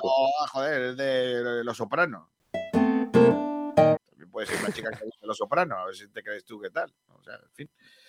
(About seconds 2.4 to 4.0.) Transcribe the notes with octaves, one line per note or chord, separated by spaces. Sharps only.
E5
A3 B3 C4
C3 A3 A#3 E4 A4
D4
A#2 D#3 A#4 D#5 G5